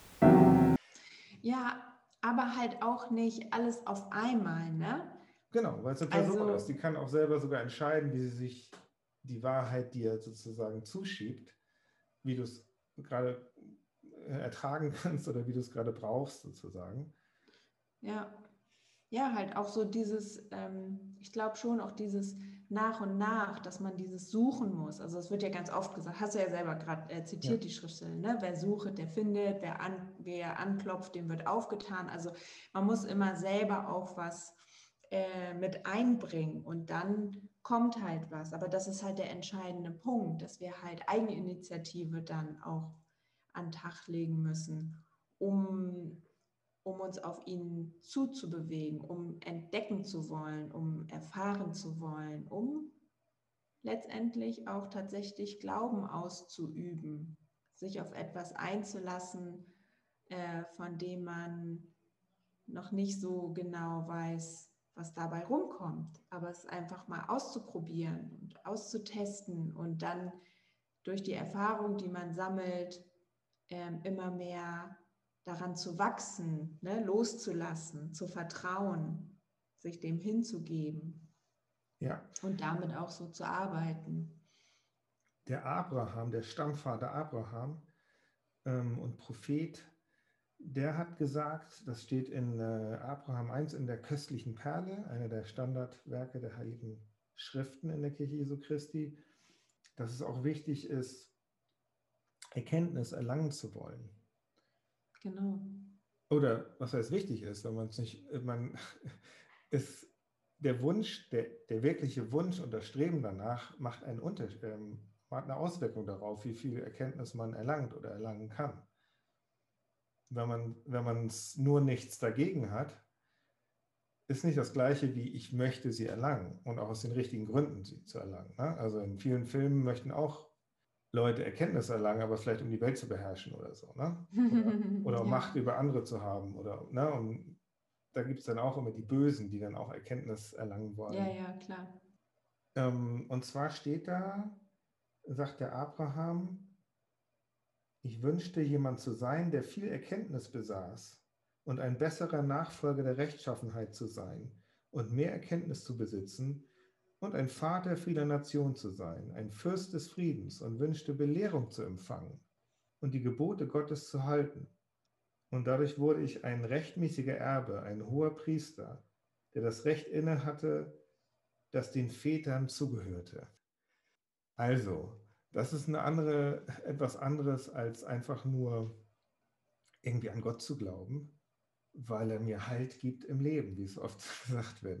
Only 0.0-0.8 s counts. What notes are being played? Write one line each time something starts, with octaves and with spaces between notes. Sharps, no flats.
E2 C3 D#3 F#3 E5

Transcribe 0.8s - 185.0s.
Ja, aber halt auch nicht alles auf einmal, ne? Genau, weil es eine Person also, ist, die kann auch selber sogar entscheiden, wie sie sich die Wahrheit dir sozusagen zuschiebt, wie du es gerade äh, ertragen kannst oder wie du es gerade brauchst, sozusagen. Ja, ja, halt auch so dieses, ähm, ich glaube schon auch dieses nach und nach, dass man dieses suchen muss. Also es wird ja ganz oft gesagt, hast du ja selber gerade äh, zitiert, ja. die Schriftstelle, ne? wer sucht, der findet, wer, an, wer anklopft, dem wird aufgetan. Also man muss immer selber auch was äh, mit einbringen und dann kommt halt was. Aber das ist halt der entscheidende Punkt, dass wir halt Eigeninitiative dann auch an den Tag legen müssen, um um uns auf ihn zuzubewegen, um entdecken zu wollen, um erfahren zu wollen, um letztendlich auch tatsächlich Glauben auszuüben, sich auf etwas einzulassen, äh, von dem man noch nicht so genau weiß, was dabei rumkommt, aber es einfach mal auszuprobieren und auszutesten und dann durch die Erfahrung, die man sammelt, äh, immer mehr daran zu wachsen, ne, loszulassen, zu vertrauen, sich dem hinzugeben. Ja. Und damit auch so zu arbeiten. Der Abraham, der Stammvater Abraham ähm, und Prophet, der hat gesagt, das steht in äh, Abraham 1 in der köstlichen Perle, einer der Standardwerke der Heiligen Schriften in der Kirche Jesu Christi, dass es auch wichtig ist, Erkenntnis erlangen zu wollen. Genau. Oder was heißt wichtig ist, wenn man es nicht, man ist der Wunsch, der, der wirkliche Wunsch und das Streben danach macht einen Unterschied, ähm, hat eine Auswirkung darauf, wie viel Erkenntnis man erlangt oder erlangen kann. Wenn man wenn man nur nichts dagegen hat, ist nicht das gleiche wie ich möchte sie erlangen und auch aus den richtigen Gründen sie zu erlangen. Ne? Also in vielen Filmen möchten auch Leute Erkenntnis erlangen, aber vielleicht um die Welt zu beherrschen oder so, ne? Oder, oder ja. Macht über andere zu haben. Oder, ne? Und da gibt es dann auch immer die Bösen, die dann auch Erkenntnis erlangen wollen. Ja, ja, klar. Ähm, und zwar steht da, sagt der Abraham, ich wünschte jemand zu sein, der viel Erkenntnis besaß und ein besserer Nachfolger der Rechtschaffenheit zu sein und mehr Erkenntnis zu besitzen, und ein Vater vieler Nationen zu sein, ein Fürst des Friedens und wünschte Belehrung zu empfangen und die Gebote Gottes zu halten. Und dadurch wurde ich ein rechtmäßiger Erbe, ein hoher Priester, der das Recht inne hatte, das den Vätern zugehörte. Also, das ist eine andere, etwas anderes als einfach nur irgendwie an Gott zu glauben, weil er mir Halt gibt im Leben, wie es oft gesagt wird.